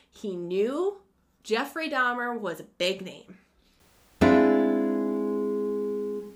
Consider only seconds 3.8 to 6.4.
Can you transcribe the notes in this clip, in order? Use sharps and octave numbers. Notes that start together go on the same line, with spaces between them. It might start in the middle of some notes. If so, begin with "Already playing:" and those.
G#3 C4 D4 E4 F4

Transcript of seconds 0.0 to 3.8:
He knew Jeffrey Dahmer was a big name.